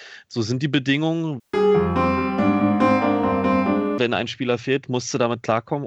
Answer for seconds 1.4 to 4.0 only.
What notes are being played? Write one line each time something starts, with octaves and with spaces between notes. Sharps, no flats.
G3 G#4
F2
G3 C4
G3
G#2 D4
G#2
G#2 C4
A#3 D4
G2 C4
G2 C4
G#3 D4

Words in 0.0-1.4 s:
So sind die Bedingungen.